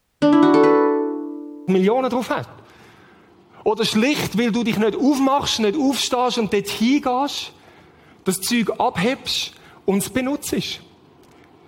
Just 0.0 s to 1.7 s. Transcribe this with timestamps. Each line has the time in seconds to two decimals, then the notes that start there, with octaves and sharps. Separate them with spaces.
0.22 D4
0.33 E4
0.43 F#4
0.54 A4
0.63 B4